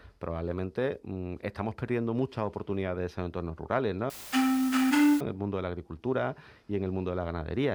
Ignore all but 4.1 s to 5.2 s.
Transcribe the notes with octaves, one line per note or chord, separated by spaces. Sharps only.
C4
C4
D4